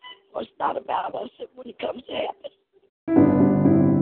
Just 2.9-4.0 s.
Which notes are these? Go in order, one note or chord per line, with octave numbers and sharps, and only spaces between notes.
E4
G1 B3 D4
G1
G1 C4 E4